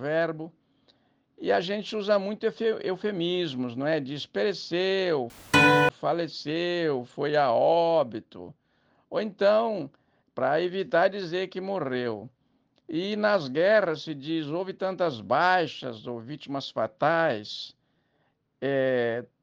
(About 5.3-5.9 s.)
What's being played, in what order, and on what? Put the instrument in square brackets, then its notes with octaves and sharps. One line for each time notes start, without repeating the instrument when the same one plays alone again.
[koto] D3 B4